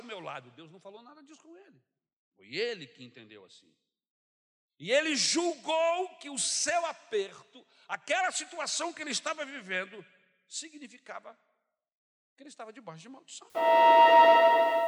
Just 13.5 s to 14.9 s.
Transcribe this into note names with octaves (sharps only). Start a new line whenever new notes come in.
E5 A#5